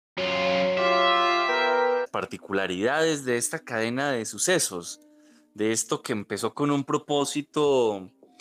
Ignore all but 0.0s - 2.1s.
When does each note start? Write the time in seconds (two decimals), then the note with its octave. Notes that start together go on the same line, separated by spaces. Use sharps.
0.18 F#2 F#3 F4
0.78 F4 G4 E5
1.49 B3 A#4 G5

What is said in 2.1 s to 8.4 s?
particularidades de esta cadena de sucesos, de esto que empezó con un propósito